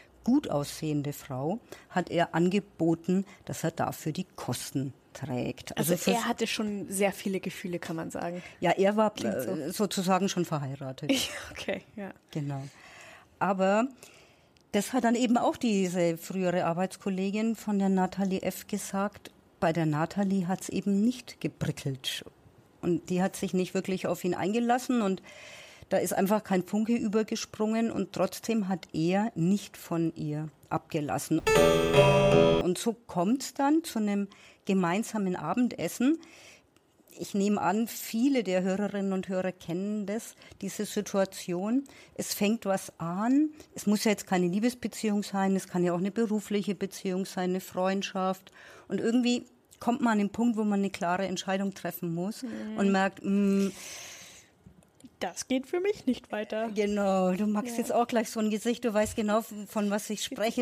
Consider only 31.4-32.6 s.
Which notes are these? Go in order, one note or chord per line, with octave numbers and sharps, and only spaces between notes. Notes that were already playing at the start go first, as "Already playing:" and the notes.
A4
E2 G4
C#3 G3
E2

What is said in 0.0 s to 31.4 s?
gut aussehende Frau, hat er angeboten, dass er dafür die Kosten trägt. Also, also er hatte schon sehr viele Gefühle, kann man sagen. Ja, er war so. Äh, sozusagen schon verheiratet. okay, ja. Genau. Aber das hat dann eben auch diese frühere Arbeitskollegin von der Nathalie F. gesagt. Bei der Nathalie hat es eben nicht geprickelt. Und die hat sich nicht wirklich auf ihn eingelassen und da ist einfach kein Funke übergesprungen und trotzdem hat er nicht von ihr abgelassen.